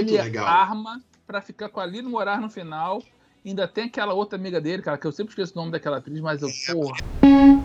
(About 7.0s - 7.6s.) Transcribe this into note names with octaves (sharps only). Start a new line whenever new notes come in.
C#4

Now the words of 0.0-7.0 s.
ele legal. arma pra ficar com a Aline Morar no final. Ainda tem aquela outra amiga dele, cara, que eu sempre esqueço o nome daquela atriz, mas eu, porra.